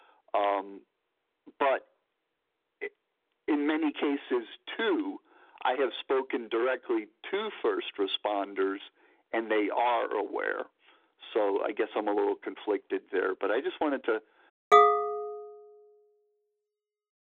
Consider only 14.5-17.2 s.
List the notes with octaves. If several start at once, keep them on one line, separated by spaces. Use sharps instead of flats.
G#4 F5 D#6